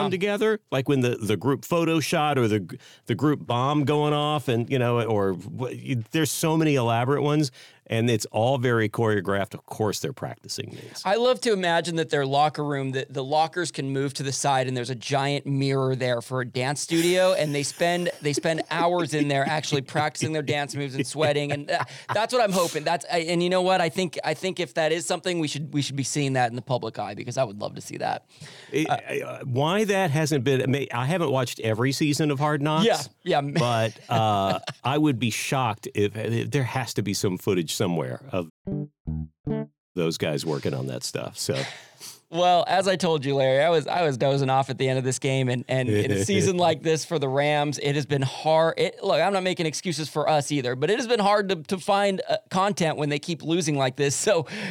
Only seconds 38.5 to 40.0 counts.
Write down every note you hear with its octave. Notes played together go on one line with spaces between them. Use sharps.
D3 G3
D#2
D3 A3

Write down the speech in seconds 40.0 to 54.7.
those guys working on that stuff. So well, as I told you, Larry, I was I was dozing off at the end of this game, and and in a season like this for the Rams, it has been hard. It, look, I'm not making excuses for us either, but it has been hard to, to find uh, content when they keep losing like this. So,